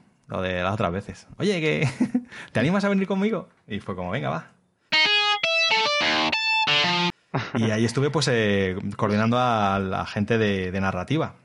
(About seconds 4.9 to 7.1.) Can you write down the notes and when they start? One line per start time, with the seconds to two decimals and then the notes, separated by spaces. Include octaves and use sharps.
4.93 D#4
5.06 G#4
5.44 E5
5.71 A3
5.85 D5
6.01 D#2
6.34 A5
6.68 D3
6.84 F3